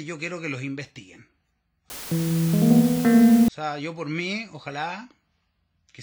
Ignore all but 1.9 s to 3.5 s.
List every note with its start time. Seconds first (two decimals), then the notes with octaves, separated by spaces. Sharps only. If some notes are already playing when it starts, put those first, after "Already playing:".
2.11 E3
2.53 G#3
2.62 A#3
2.71 B3
3.05 A#3
3.13 A3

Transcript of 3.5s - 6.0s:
sea, yo por mí, ojalá que